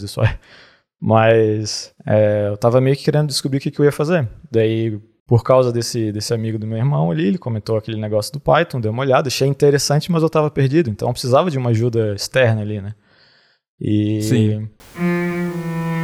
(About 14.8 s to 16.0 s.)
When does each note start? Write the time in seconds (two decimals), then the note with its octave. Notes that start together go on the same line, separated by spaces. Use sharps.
14.96 F3
15.50 E3